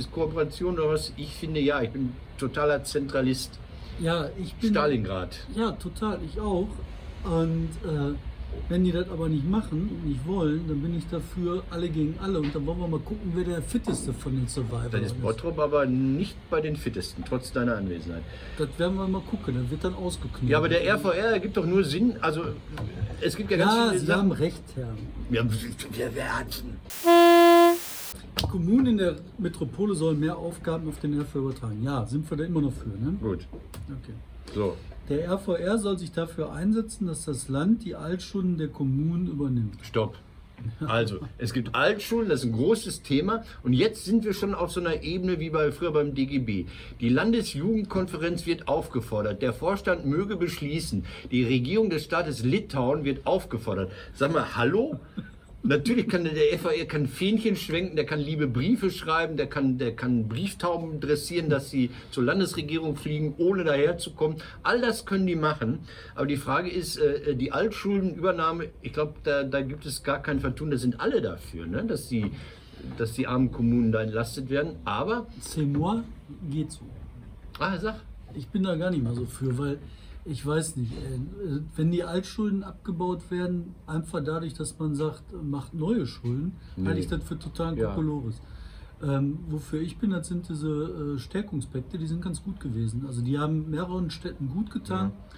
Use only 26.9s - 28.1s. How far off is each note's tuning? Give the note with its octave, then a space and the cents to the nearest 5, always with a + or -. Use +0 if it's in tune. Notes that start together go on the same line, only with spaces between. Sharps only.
F4 -35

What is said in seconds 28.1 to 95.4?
Die Kommunen in der Metropole sollen mehr Aufgaben auf den RVR übertragen. Ja, sind wir da immer noch für, ne? Gut, Okay. So. Der RVR soll sich dafür einsetzen, dass das Land die Altschulden der Kommunen übernimmt. Stopp. Also, es gibt Altschulen, das ist ein großes Thema. Und jetzt sind wir schon auf so einer Ebene wie bei früher beim DGB. Die Landesjugendkonferenz wird aufgefordert. Der Vorstand möge beschließen. Die Regierung des Staates Litauen wird aufgefordert. Sag mal, hallo? Natürlich kann der, FAR kann Fähnchen schwenken, der kann liebe Briefe schreiben, der kann, der kann Brieftauben dressieren, dass sie zur Landesregierung fliegen, ohne daherzukommen. All das können die machen. Aber die Frage ist, äh, die Altschuldenübernahme, ich glaube, da, da gibt es gar kein Vertun, da sind alle dafür, ne? dass die dass die armen Kommunen da entlastet werden. Aber, C'est moi geht so. ah, sag, Ich bin da gar nicht mal so für, weil ich weiß nicht, äh, wenn die Altschulden abgebaut werden, einfach dadurch, dass man sagt, macht neue Schulden, Nee. halte ich das für totalen Ja. Kokolores. Ähm, wofür ich bin, das sind diese äh, Stärkungspakte, die sind ganz gut gewesen. Also die haben mehreren Städten gut getan.